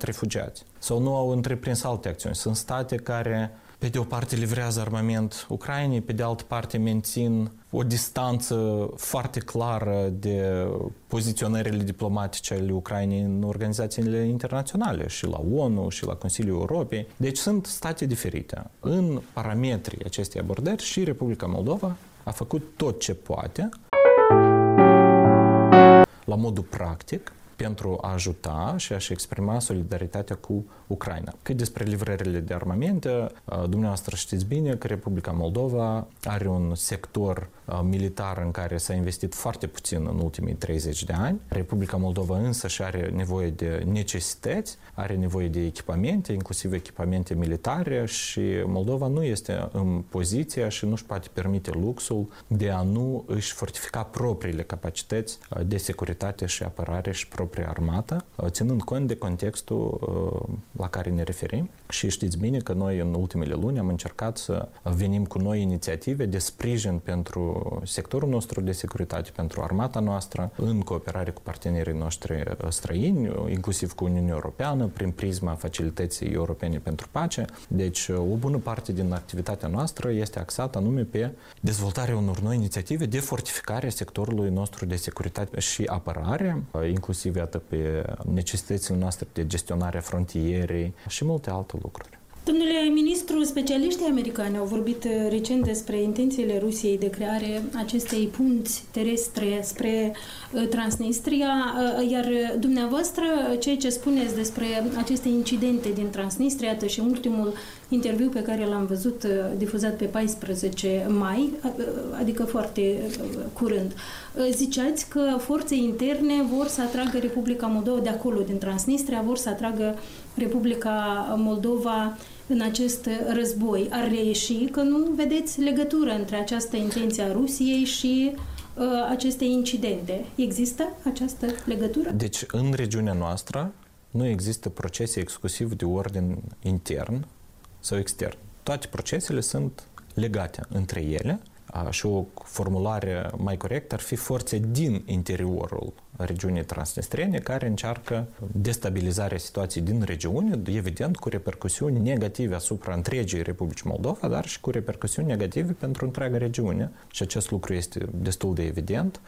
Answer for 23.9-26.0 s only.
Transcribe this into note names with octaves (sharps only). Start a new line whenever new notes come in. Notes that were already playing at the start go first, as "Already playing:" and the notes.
C#5
B4
A4
A2 G4
F#3 C#4 G4
A2
F#3 C#4 F#4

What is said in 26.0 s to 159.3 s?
la modul practic, pentru a ajuta și a-și exprima solidaritatea cu Ucraina. Cât despre livrările de armamente, dumneavoastră știți bine că Republica Moldova are un sector militar în care s-a investit foarte puțin în ultimii 30 de ani. Republica Moldova însă și are nevoie de necesități, are nevoie de echipamente, inclusiv echipamente militare și Moldova nu este în poziția și nu-și poate permite luxul de a nu își fortifica propriile capacități de securitate și apărare și propria armată, ținând cont de contextul la care ne referim. Și știți bine că noi în ultimele luni am încercat să venim cu noi inițiative de sprijin pentru sectorul nostru de securitate, pentru armata noastră, în cooperare cu partenerii noștri străini, inclusiv cu Uniunea Europeană, prin prisma facilității europene pentru pace. Deci, o bună parte din activitatea noastră este axată anume pe dezvoltarea unor noi inițiative de fortificare a sectorului nostru de securitate și apărare, inclusiv iată pe necesitățile noastre de gestionare a frontierei și multe alte lucruri. Domnule ministru, specialiștii americani au vorbit uh, recent despre intențiile Rusiei de creare acestei punți terestre spre uh, Transnistria, uh, iar dumneavoastră, ceea ce spuneți despre aceste incidente din Transnistria, și ultimul interviu pe care l-am văzut difuzat pe 14 mai, adică foarte curând, ziceați că forțe interne vor să atragă Republica Moldova de acolo, din Transnistria, vor să atragă Republica Moldova în acest război. Ar reieși că nu vedeți legătură între această intenție a Rusiei și uh, aceste incidente. Există această legătură? Deci, în regiunea noastră nu există procese exclusiv de ordin intern sau extern. Toate procesele sunt legate între ele și o formulare mai corectă ar fi forțe din interiorul regiunii transnistrene care încearcă destabilizarea situației din regiune, evident cu repercusiuni negative asupra întregii Republici Moldova, dar și cu repercusiuni negative pentru întreaga regiune. Și acest lucru este destul de evident.